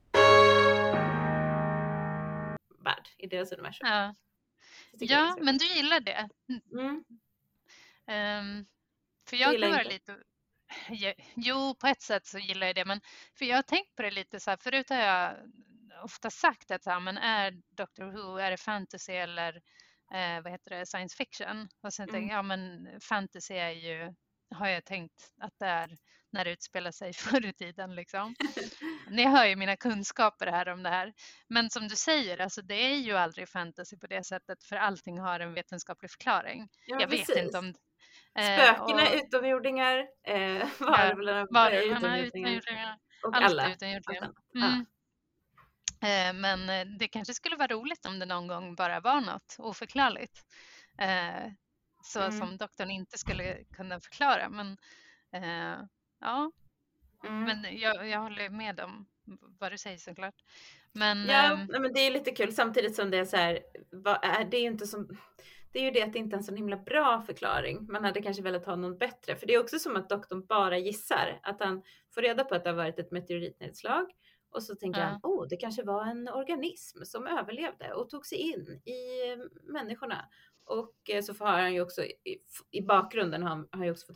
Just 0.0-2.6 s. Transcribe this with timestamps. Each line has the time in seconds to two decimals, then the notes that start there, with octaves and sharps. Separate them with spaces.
0.14 G#2 G#3 C#5
0.93 D#2 D#3